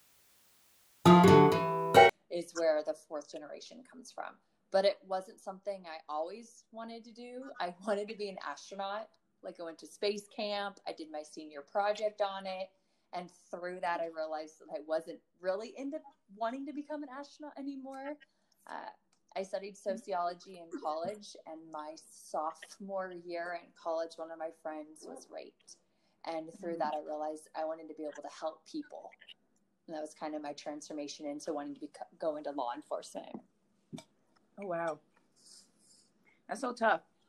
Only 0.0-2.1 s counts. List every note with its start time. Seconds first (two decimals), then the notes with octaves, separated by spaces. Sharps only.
1.05 F3 E4 F4 A5 D#6
1.24 D3 F#3 G4
1.52 E3
1.94 F#4 A#4 B4 C#5 E5 G5